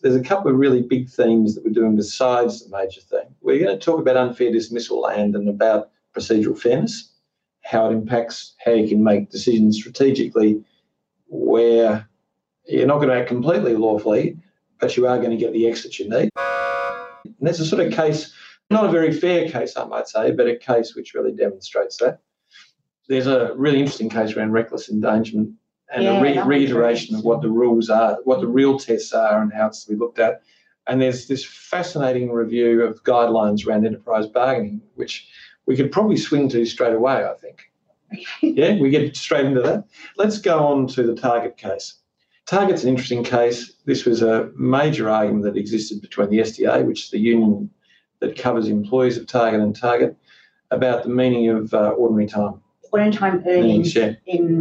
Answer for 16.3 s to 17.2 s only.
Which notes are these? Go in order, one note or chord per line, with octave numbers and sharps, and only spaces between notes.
B4 C#5 F5 D6 D#6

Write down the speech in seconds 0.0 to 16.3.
there's a couple of really big themes that we're doing besides the major theme. We're going to talk about unfair dismissal land and about procedural fairness, how it impacts how you can make decisions strategically where you're not going to act completely lawfully, but you are going to get the exit you need.